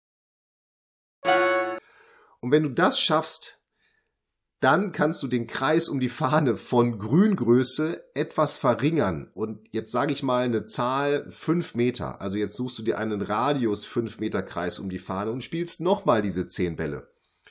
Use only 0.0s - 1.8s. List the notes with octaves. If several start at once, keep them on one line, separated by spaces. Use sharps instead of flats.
A2 F4 C#5 F#5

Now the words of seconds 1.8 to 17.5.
Und wenn du das schaffst, dann kannst du den Kreis um die Fahne von Grüngröße etwas verringern. Und jetzt sage ich mal eine Zahl 5 Meter. Also jetzt suchst du dir einen Radius 5 Meter Kreis um die Fahne und spielst nochmal diese 10 Bälle.